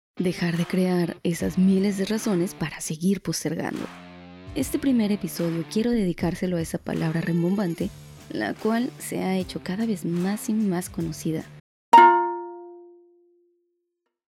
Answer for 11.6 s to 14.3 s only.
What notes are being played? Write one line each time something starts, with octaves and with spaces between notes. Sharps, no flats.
F4 A#5